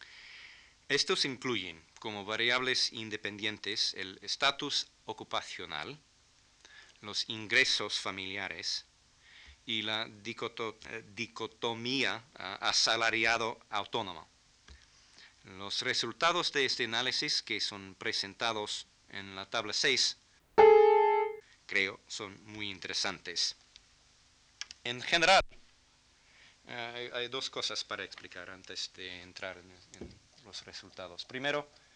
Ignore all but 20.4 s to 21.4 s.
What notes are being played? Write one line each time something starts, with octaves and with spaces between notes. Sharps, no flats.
G#4 A4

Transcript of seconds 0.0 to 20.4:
Estos incluyen como variables independientes el estatus ocupacional, los ingresos familiares y la eh, dicotomía ah, asalariado autónomo. Los resultados de este análisis que son presentados en la tabla 6,